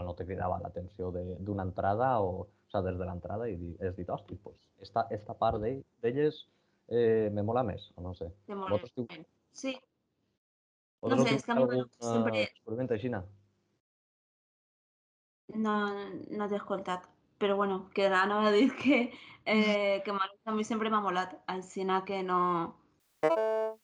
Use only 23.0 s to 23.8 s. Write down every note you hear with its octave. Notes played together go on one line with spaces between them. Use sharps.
D#3
E4
A3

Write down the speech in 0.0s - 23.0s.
no te cridava l'atenció de- d'una entrada o, o sea, des de l'entrada i has dit, hosti, pues, esta, esta part d'ell- d'elles eh, me mola més, o no sé. Molt Vosaltres diu- Vosaltres sé, és que a tingut mi algun sempre- així? no, no t'he escoltat. Però bueno, que anava a dir que, eh, que a mi sempre m'ha molat. Així que no,